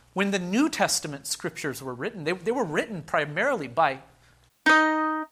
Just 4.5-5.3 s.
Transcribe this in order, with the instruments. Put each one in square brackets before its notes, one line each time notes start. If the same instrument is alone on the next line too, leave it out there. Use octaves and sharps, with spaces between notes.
[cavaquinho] D#4 D#5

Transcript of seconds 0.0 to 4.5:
when the New Testament scriptures were written, they, they were written primarily by